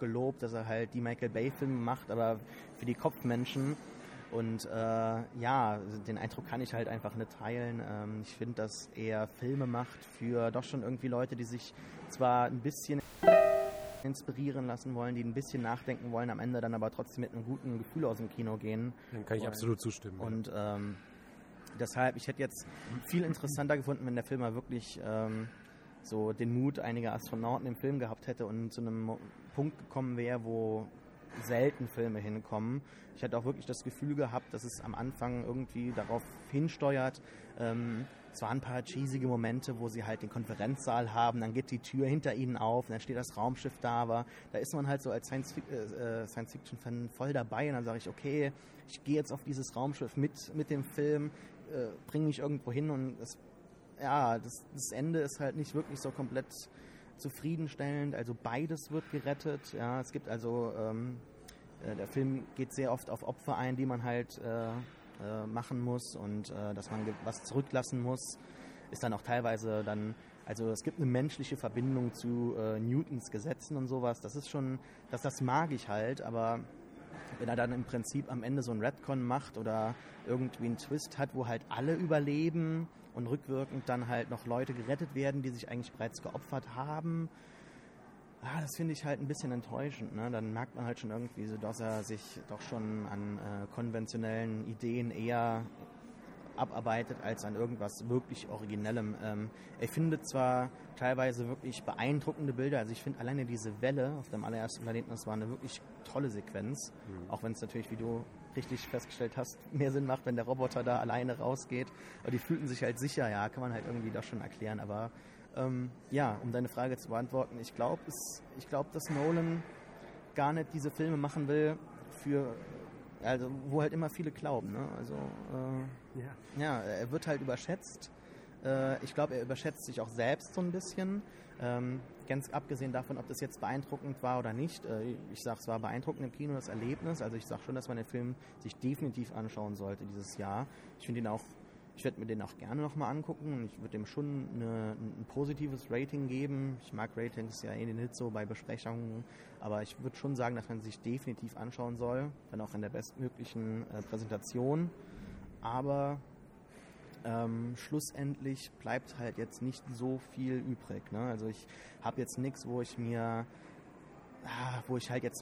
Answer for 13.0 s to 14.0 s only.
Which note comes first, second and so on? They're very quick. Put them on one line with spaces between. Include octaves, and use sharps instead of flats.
G4 E5 D#5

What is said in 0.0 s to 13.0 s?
gelobt, dass er halt die Michael Bay-Filme macht, aber für die Kopfmenschen. Und äh, ja, den Eindruck kann ich halt einfach nicht teilen. Ähm, ich finde, dass er Filme macht für doch schon irgendwie Leute, die sich zwar ein bisschen